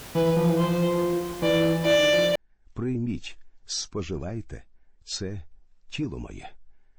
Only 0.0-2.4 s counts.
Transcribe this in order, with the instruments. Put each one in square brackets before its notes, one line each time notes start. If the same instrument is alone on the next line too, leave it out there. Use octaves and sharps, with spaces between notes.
[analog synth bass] E3 [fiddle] B4
[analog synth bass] F3
E3
[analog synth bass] F3 [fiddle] C5
[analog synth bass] E3 [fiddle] D5
[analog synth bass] E3 [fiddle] D5
[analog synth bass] D#3
F3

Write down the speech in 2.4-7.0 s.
Прийміть, споживайте, це тіло моє.